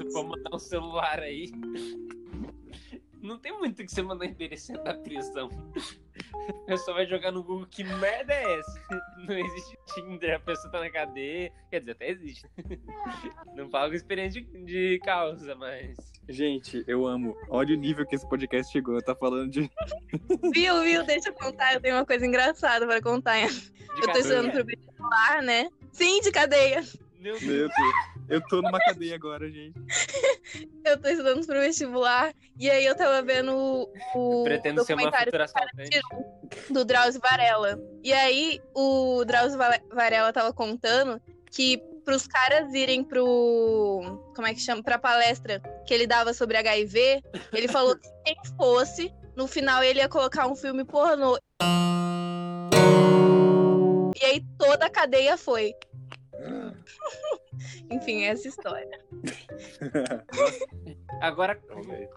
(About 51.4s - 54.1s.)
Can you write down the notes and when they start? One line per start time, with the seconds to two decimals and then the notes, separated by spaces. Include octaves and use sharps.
51.61 F3
52.72 D3 D#3 F#3 F#4